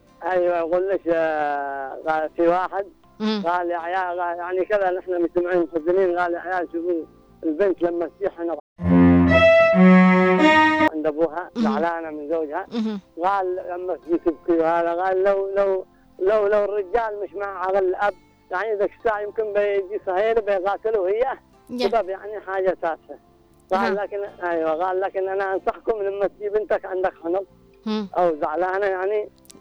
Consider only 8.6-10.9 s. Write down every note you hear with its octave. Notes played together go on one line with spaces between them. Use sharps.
F2
E5
F#3
D#4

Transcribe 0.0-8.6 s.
أيوة أقول لك آه، في واحد. قال يا عيال يعني كذا نحن مجتمعين محزنين قال يا عيال شوفوا البنت لما تحنط